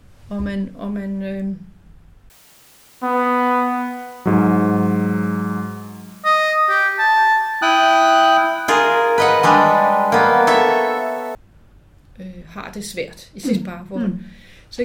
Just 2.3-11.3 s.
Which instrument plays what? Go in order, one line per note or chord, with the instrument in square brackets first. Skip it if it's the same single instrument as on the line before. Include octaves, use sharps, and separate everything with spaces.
[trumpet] B3
[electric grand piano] G#2 F#3
[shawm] D#5
G4
A5
[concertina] E4 G5 D#6 F#6
[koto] F4 G#4 A#4
B4 D#5 F#5
G3 G#3 D4
A#3 B3
A4 C#5 E5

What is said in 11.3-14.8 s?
øh, har det svært i sit Mm. parforhold, mm, så